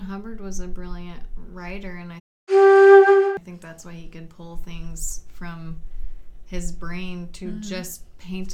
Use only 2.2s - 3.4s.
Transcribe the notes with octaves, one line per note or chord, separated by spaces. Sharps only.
G4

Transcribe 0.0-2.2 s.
Hubbard was a brilliant writer, and I